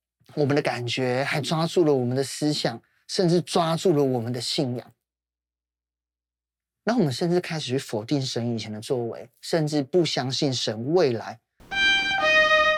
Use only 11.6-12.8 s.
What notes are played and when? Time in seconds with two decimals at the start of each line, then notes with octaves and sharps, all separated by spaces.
11.74 G5
12.21 D#5